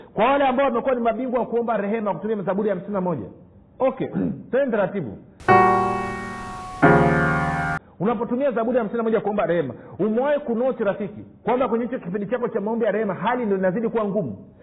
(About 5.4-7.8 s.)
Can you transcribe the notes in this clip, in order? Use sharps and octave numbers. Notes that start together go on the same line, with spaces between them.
A#2 G3 A#3 F#4
D#2 C#3 F3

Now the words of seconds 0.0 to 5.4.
Kwa wale ambao wamekuwa ni mabingwa wa kuomba rehema kutumia zaburi ya hamsini na moja. Okay tene taratibu.